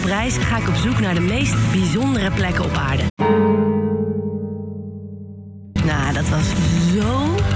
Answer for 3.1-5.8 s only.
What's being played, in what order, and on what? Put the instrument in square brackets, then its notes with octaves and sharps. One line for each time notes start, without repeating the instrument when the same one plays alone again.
[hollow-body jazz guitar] G2 D#3 G#3 A3 A#5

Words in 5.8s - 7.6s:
Nou, dat was zo